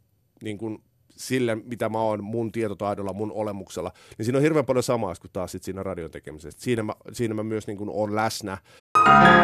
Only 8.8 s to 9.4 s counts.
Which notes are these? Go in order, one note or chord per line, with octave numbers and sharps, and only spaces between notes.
D#6
C#2 F6
F3 G#6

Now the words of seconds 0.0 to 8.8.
niin kuin sille, mitä mä oon mun tietotaidolla, mun olemuksella, niin siinä on hirveän paljon samaa kuin taas sit siinä radion tekemisessä. Siinä mä, siinä mä myös niin kuin oon läsnä